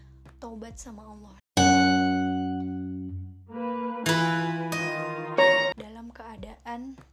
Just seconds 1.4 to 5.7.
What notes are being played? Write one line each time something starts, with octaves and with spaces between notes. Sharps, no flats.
F#2 F#5
A#3 B4
E3 F4 B4 G#5
D#3 F4 D#5
C#5 A#5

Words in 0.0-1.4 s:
taubat sama Allah